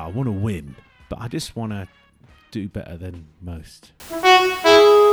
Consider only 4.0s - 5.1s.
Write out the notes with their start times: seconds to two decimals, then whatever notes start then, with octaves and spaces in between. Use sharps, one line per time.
4.10 E4
4.24 F#4
4.38 F#4
4.65 E4 G#4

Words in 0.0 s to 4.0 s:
I want to win, but I just want to do better than most,